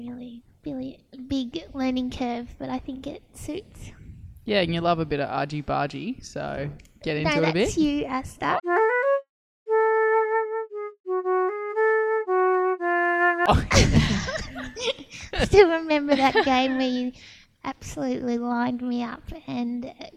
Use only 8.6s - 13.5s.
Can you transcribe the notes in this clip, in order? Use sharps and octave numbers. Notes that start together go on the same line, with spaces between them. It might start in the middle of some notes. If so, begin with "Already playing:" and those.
F4
A4
B4
C#5
A4
G#4
F#4
F#4
G#4
A4
F#4
F4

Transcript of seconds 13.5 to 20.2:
Oh. Still remember that game where you absolutely lined me up and